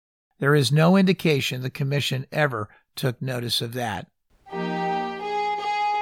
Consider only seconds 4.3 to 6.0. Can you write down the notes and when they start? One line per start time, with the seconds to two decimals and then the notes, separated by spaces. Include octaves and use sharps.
4.50 F3 A#3 D#4 G4
5.21 G#4
5.58 G#4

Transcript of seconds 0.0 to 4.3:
there is no indication the Commission ever took notice of that